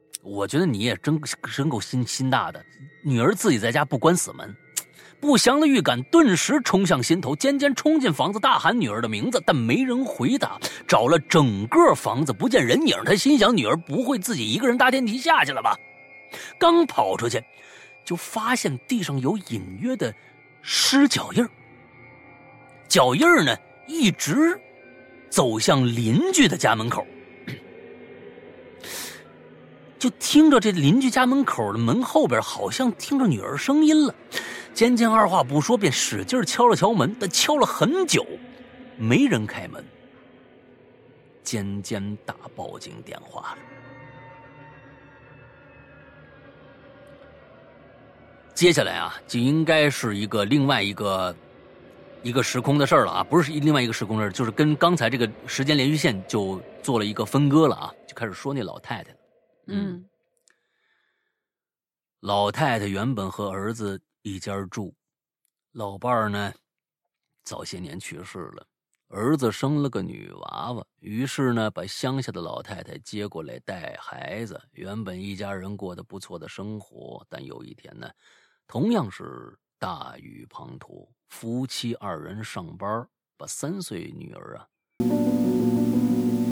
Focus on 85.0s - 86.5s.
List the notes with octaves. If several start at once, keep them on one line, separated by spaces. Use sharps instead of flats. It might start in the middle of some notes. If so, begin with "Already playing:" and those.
Already playing: A#2 F#3 B3 D4
D4
B3
F#3
A#2
D4
B3
F#3
A#2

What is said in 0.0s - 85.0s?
我觉得你也真真够心心大的，女儿自己在家不关死门。不祥的预感顿时冲向心头，尖尖冲进房子，大喊女儿的名字，但没人回答。找了整个房子不见人影，他心想：女儿不会自己一个人搭电梯下去了吧？刚跑出去，就发现地上有隐约的湿脚印脚印呢一直走向邻居的家门口，就听着这邻居家门口的门后边，好像听着女儿声音了。尖尖二话不说，便使劲敲了敲门，但敲了很久，没人开门。尖尖打报警电话了。接下来啊，就应该是一个另外一个一个时空的事儿了啊，不是另外一个时空的事就是跟刚才这个时间连续线就做了一个分割了啊，就开始说那老太太了。嗯，老太太原本和儿子。一家住，老伴儿呢，早些年去世了，儿子生了个女娃娃，于是呢，把乡下的老太太接过来带孩子。原本一家人过得不错的生活，但有一天呢，同样是大雨滂沱，夫妻二人上班，把三岁女儿啊，